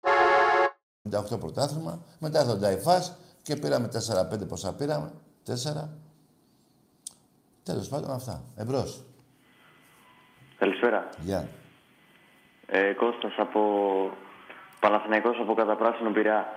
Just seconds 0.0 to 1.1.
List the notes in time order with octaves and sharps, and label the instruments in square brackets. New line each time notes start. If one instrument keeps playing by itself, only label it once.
[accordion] F4 F#4 G#4 A4 C#5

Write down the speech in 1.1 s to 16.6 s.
78 πρωτάθλημα. Μετά ήρθε ο Νταϊφάς και πήραμε 4-5 πόσα πήραμε. 4. Τέλος πάντων αυτά. Εμπρός. Καλησπέρα. Γεια. Ε, Κώστας από Παναθηναϊκός από Καταπράσινο Πειραιά.